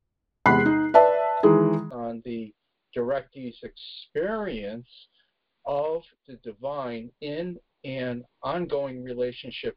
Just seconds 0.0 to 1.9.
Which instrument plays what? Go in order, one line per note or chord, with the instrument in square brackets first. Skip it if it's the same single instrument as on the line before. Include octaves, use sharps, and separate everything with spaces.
[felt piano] E2 C3 G#3 B5 F#6 C7
D#4
B4 D5 E5 A5
D#3 E3 G#3 G#4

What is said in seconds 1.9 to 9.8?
on the directee's experience of the divine in an ongoing relationship